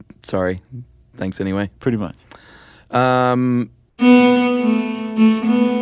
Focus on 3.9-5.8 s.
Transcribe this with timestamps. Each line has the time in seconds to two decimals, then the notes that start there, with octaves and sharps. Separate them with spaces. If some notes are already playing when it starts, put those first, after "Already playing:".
4.01 B3
4.59 A3
5.17 A3
5.46 B3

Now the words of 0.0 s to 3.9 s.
sorry, thanks anyway. Pretty much. Um,